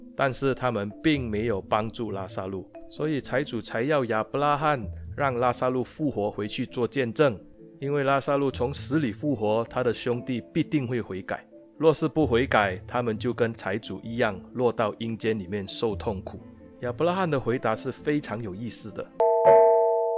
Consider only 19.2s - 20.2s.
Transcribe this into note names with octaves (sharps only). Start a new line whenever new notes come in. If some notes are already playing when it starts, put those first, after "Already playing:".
Already playing: A#4 E5 A5
A#4 C#5 E5 A5